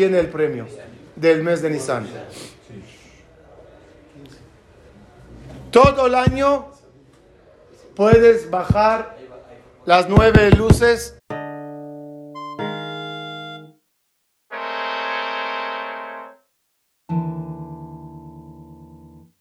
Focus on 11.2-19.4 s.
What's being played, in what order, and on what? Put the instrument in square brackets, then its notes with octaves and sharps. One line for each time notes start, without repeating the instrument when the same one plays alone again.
[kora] D3 D#5
[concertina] C6
[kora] D#3 G#3 [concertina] F5
[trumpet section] G#3 A3 C4 A#4 C#5
[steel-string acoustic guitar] D#2 D3 E3 A5